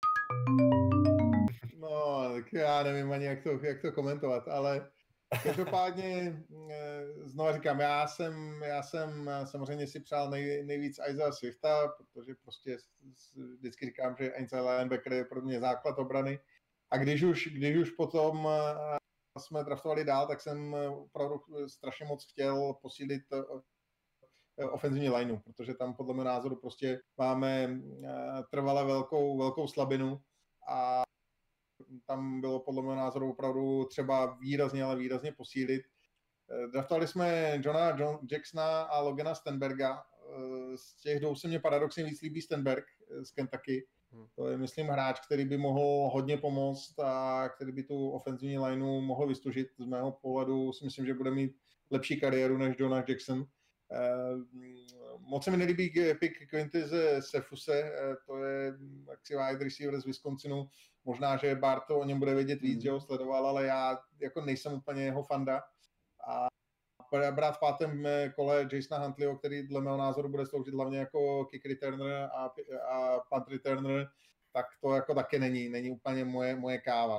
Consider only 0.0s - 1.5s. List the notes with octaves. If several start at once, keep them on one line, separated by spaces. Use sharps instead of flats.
D#6
G#6
B2
C4
D5
G2
D4
D#5
A#3
G#3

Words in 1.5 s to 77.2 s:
no, tak já nevím ani, jak to, jak to komentovat, ale Každopádně, eh, znovu říkám, já jsem, já jsem samozřejmě si přál nej, nejvíc Isaiah Swifta, protože prostě vždycky říkám, že Einstein linebacker je pro mě základ obrany. A když už, když už potom eh, jsme draftovali dál, tak jsem opravdu strašně moc chtěl posílit eh, ofenzivní lineu, protože tam podle mého názoru prostě máme trvale velkou, velkou slabinu a tam bylo podle mého názoru opravdu třeba výrazně, ale výrazně posílit. Eh, draftovali jsme Johna John Jacksona a Logana Stenberga. Eh, z těch dvou se mě paradoxně víc líbí Stenberg eh, z Kentucky. Hmm. To je, myslím, hráč, který by mohl hodně pomoct a který by tu ofenzivní lineu mohl vystužit. Z mého pohledu si myslím, že bude mít lepší kariéru než Jonah Jackson. Eh, moc se mi nelíbí pick Quinty ze Sefuse, eh, to je jaksi wide receiver z Wisconsinu. Možná, že Barto o něm bude vědět víc, mm. že ho sledoval, ale já jako nejsem úplně jeho fanda. A brát v pátém eh, kole Jasona Huntleyho, který dle mého názoru bude sloužit hlavně jako kick returner a, a punt returner, tak to jako taky není, není úplně moje, moje káva.